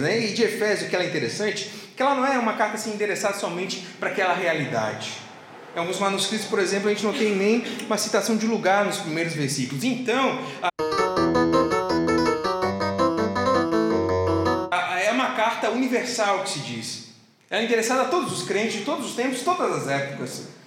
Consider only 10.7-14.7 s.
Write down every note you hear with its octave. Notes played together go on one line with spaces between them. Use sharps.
D#3
G4
F#3 A4
E2 G4
E2 B3
D#3 C4
F#3 A4
E2 B4
E2 A4
B4
D#3 A4
F#3 G4
G2 F#4
G2 D#4
E3 C4
G2 A3
G2 B3
C4
E3 B3
E3 A3
F#2
F#2
E3
F#3 B3